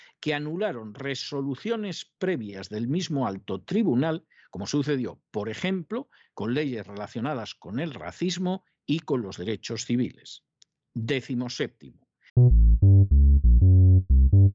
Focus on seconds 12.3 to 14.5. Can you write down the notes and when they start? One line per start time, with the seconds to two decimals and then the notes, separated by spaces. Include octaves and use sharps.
12.37 B2
12.50 A1
12.82 G2
13.11 C#2
13.44 A#1
13.61 F#2
14.10 C2
14.33 G2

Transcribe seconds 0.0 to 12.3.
que anularon resoluciones previas del mismo alto tribunal, como sucedió, por ejemplo, con leyes relacionadas con el racismo y con los derechos civiles. Décimo séptimo.